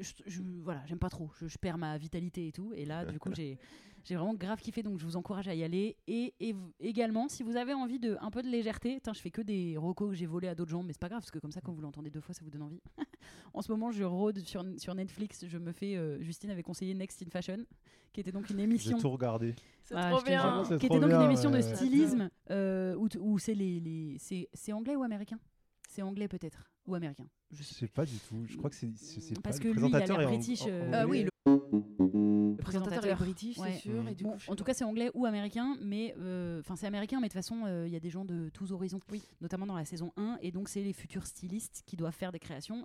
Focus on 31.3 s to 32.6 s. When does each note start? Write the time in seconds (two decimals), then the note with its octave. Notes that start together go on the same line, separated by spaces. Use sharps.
31.46 C#3
31.72 G#2
31.99 F#2
32.13 G#2